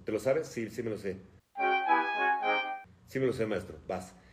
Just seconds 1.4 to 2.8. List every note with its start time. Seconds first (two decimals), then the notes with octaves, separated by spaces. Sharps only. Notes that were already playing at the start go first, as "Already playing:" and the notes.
1.58 G#3 C#4 F#4 G5
1.86 B3 E4 G4 G#5
2.14 G#3 C#4 F#4
2.42 G#3 C4 D#4 G4 G5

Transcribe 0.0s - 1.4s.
¿Te lo sabes? Sí, sí me lo sé.